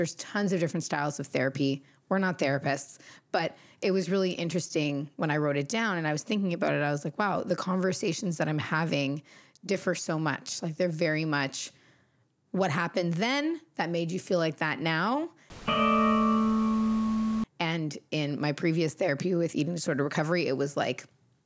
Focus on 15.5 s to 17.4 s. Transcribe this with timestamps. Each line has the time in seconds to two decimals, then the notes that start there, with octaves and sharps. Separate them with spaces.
15.68 A3 D5 D#5